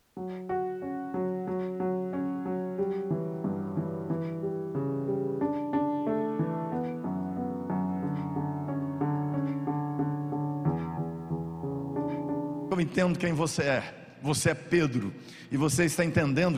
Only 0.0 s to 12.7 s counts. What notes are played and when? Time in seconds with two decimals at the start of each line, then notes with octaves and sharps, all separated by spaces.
0.17 F#3
0.49 F#4
0.82 C#4
1.14 F#3
1.47 F#3
1.80 F#3
2.13 C#4
2.46 F#3
2.78 G3
3.10 E3
3.44 G2
3.77 E3
4.10 E3
4.43 G3
4.75 C#3
5.08 G3
5.41 D4
5.73 D4
6.07 A3
6.39 E3
6.72 B3
7.04 F#2
7.37 B3
7.70 F#2
8.03 D3
8.36 D3
8.68 C#4
9.01 D3
9.34 C#4
9.67 D3
9.99 D3
10.32 D3
10.65 E2
10.97 E2
11.30 E2
11.63 C#3
11.96 D4
12.29 D4